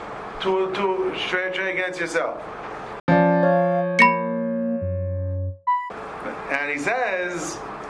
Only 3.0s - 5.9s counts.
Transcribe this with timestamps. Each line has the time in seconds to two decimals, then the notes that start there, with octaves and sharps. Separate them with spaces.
3.08 F3 C#4 D5
3.43 C#5 F5
3.99 A#3 B5 A#6 C#7
4.82 F#2
5.67 B5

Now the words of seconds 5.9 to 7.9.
And he says